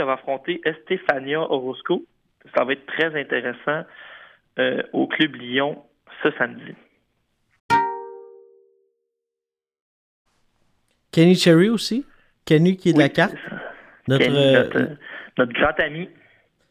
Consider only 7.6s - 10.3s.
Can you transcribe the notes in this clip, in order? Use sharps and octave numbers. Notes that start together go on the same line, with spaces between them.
G4 A#4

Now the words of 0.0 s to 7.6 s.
Elle va affronter Estefania Orozco. Ça va être très intéressant euh, au Club Lyon ce samedi.